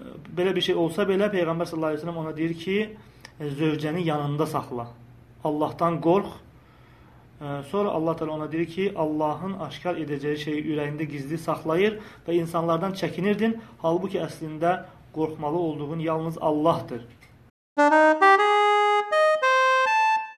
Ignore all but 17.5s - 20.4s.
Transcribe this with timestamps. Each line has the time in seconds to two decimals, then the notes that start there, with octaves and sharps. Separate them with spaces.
17.78 D4
17.91 D#4
18.22 G4
18.38 G#4
19.12 D#5
19.42 C5
19.86 A5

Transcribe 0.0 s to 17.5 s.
belə bir şey olsa belə, Peyğəmbər sallallahu aleyhi və səlləm ona deyir ki, zövcəni yanında saxla. Allahdan qorx Sonra Allah Teala ona deyir ki, Allahın aşkar edəcəyi şeyi ürəyində gizli saxlayır və insanlardan çəkinirdin. Halbuki əslində qorxmalı olduğun yalnız Allahdır.